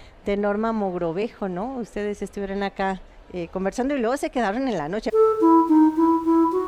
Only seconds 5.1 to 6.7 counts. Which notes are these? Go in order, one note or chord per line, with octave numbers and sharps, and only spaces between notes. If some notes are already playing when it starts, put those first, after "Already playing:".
A4
E4
D#4
E4
E4
F#4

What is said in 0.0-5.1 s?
de Norma Mogrovejo, ¿no? Ustedes estuvieron acá eh, conversando y luego se quedaron en la noche.